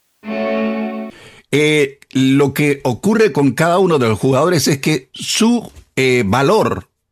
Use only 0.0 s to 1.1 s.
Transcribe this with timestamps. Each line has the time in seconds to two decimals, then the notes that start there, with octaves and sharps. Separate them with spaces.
0.24 A3 C#4 F#4